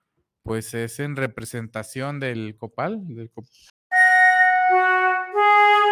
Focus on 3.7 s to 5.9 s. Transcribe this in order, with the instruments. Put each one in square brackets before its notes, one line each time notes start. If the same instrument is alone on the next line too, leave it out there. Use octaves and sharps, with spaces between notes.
[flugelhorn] F#5 [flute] A#6
[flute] F#4
G#4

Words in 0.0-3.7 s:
pues es en representación del copal, del cop-